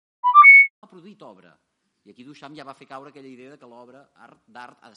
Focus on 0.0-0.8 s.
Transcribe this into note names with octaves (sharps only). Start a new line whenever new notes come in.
B5
D6
C#7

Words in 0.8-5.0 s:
ha produït obra. I aquí Duchamp ja va fer caure aquella idea de que l'obra d'art ha de